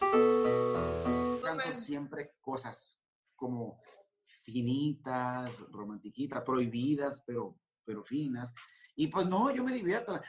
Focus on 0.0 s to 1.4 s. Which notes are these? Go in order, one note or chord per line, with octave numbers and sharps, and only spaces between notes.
G4
B2 A4
B2
E2
B2